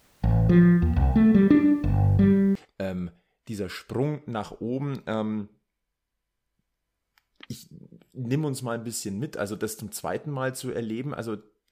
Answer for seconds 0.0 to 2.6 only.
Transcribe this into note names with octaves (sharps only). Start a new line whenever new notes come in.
A1
F3
D#2
C2
A3
G3
D4
G1
G3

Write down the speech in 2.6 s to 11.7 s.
ähm, dieser Sprung nach oben, ähm, ich nimm uns mal ein bisschen mit, also das zum zweiten Mal zu erleben, also